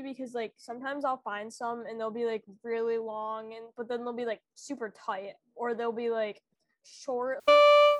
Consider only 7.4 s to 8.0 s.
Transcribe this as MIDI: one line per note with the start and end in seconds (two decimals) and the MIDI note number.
7.48 7.95 74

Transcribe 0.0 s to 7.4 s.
because like sometimes I'll find some and they'll be like really long and but then they'll be like super tight or they'll be like short